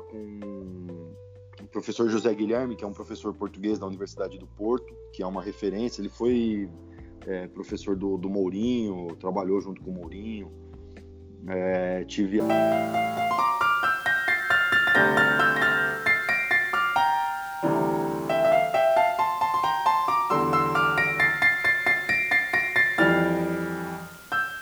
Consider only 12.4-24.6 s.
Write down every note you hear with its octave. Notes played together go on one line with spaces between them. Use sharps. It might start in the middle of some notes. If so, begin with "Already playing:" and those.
Already playing: A2 E3 G3
E5 G5
F5
F5
F5
C6
A#5 D6
D6 F6
E6 G6
G6 A#6
A6 C7
F6 A6
F6 A6
A6
D2 C3 G3 G6 A#6
F6 A6
E6 G6
A#6
F6 A6
A6 C7
A#6 D7
A6 C7
D6 F6
G5 A#5
D2 C3 E3 G3
E5 G5
E5
F5
E5 G5
F5 A5
A5 C6
A5 C6
C6
G5 A#5
A5 C6
A#5 D6
E2 D3 G3 C6 E6
C6 E6
D6 F6
A#6 D7
A6 C7
A6 C7
A6 C7
A6 C7
A#6 D7
A6 C7
A#6 D7
A6 C7
F2 E3 G3 F6 A6
E6 G6